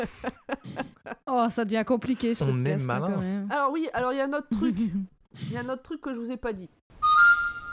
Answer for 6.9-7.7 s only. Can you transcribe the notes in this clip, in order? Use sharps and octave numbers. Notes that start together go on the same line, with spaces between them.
D#6
F6